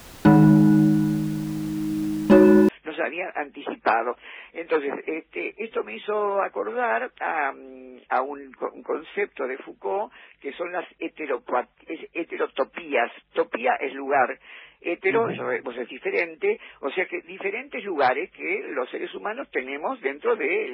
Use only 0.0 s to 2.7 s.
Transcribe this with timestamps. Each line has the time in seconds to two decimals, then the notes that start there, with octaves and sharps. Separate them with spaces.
0.25 D#3 G#3 D#4
2.30 G#3 D#4 F#4 C#5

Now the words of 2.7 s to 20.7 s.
nos habían anticipado. Entonces, este, esto me hizo acordar a, a un, concepto de Foucault que son las heterotopías. Topía es lugar hetero, pues es diferente, o sea que diferentes lugares que los seres humanos tenemos dentro del